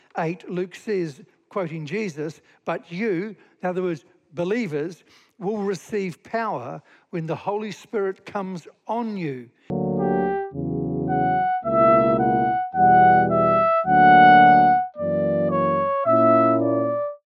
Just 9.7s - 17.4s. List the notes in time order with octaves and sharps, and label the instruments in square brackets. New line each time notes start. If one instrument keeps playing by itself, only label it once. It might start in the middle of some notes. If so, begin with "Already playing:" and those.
Already playing: [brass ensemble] D2 D3 F#3 A#3
G4
E2 C#3 F#3
F#5
C#2 B2 A#3 E4 E5
F#5
E2 B2 G3 F#5
E5
D2 D3 F#3 A#3 D4 F#5
F#2 E3 A#3 D5
C#5
A#2 A#3 C#4 E4 E5
D5